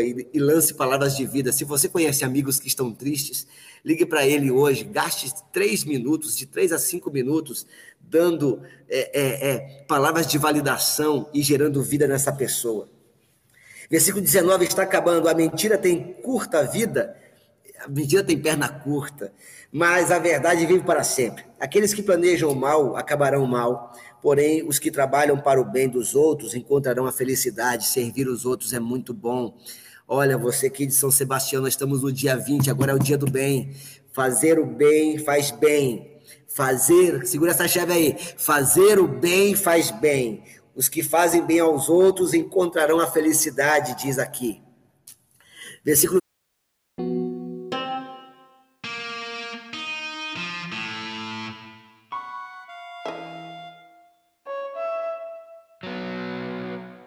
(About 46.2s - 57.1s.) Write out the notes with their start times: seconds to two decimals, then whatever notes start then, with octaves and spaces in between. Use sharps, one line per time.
46.98 F3 B3 F#4
47.72 C4
48.84 A#3
49.73 D#4
50.37 F3
50.72 A2
52.12 F#5 B5 C#6
52.68 F5
53.05 E3 D#5 E5
54.47 C#5
54.77 E5
55.83 F#3 B3